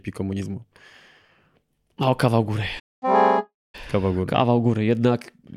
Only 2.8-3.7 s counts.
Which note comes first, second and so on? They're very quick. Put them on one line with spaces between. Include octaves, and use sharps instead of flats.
C4 G3 A3 G#4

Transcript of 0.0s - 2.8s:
pik komunizmu? O, kawał góry.